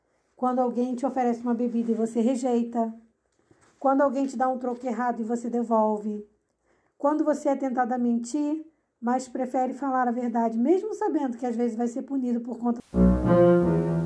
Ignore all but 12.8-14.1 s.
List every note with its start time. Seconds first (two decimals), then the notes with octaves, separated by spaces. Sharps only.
12.93 B1
13.26 F3
13.59 E2